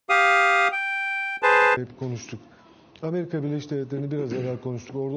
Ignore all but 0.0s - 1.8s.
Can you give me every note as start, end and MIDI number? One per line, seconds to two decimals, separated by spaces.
0.09 0.68 67
0.09 0.68 77
0.09 0.68 87
0.72 1.36 79
1.43 1.74 68
1.43 1.74 71
1.43 1.74 72
1.43 1.74 81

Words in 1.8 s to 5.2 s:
hep konuştuk. Amerika Birleşik Devletleri'ni biraz evvel konuştuk. Orada